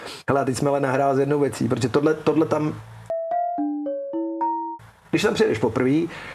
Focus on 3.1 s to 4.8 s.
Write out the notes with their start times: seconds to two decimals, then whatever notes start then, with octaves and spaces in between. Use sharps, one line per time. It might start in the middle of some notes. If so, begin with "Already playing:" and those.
Already playing: E5
3.31 F5
3.58 D4
3.86 C#5
4.13 E4
4.41 A#5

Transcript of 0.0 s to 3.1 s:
Hele, a teď jsme ale nahráli s jednou věcí, protože tohle, tohle tam,